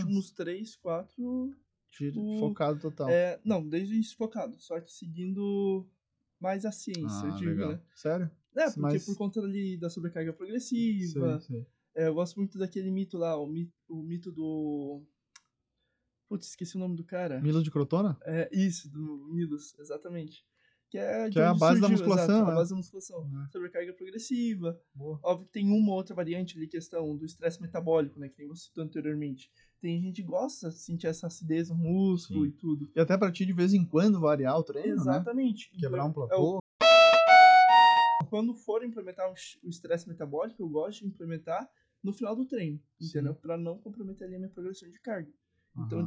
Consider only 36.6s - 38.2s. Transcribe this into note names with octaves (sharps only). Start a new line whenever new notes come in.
E5
F#5
A#5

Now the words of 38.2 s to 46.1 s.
eu- quando for implementar o estresse metabólico, eu gosto de implementar no final do treino, Sim. entendeu? Pra não comprometer ali a minha progressão de carga. Então, Aham.